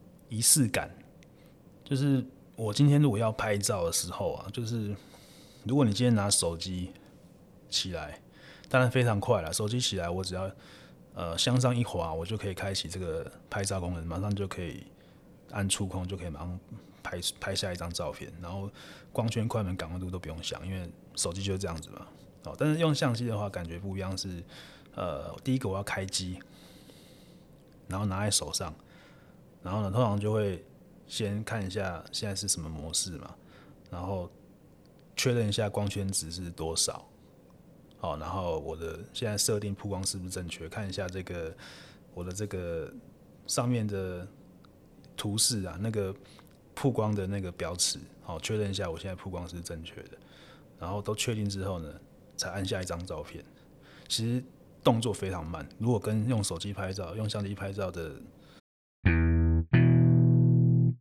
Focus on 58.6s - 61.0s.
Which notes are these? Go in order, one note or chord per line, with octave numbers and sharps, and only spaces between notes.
E2
B2 E3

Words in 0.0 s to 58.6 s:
仪式感，就是我今天如果要拍照的时候啊，就是如果你今天拿手机起来，当然非常快了。手机起来，我只要呃向上一滑，我就可以开启这个拍照功能，马上就可以按触控，就可以马上。拍拍下一张照片，然后光圈、快门、感光度都不用想，因为手机就是这样子嘛。哦，但是用相机的话，感觉不一样是，呃，第一个我要开机，然后拿在手上，然后呢，通常就会先看一下现在是什么模式嘛，然后确认一下光圈值是多少，好，然后我的现在设定曝光是不是正确，看一下这个我的这个上面的图示啊，那个。曝光的那个标尺，好，确认一下我现在曝光是正确的，然后都确定之后呢，才按下一张照片。其实动作非常慢，如果跟用手机拍照、用相机拍照的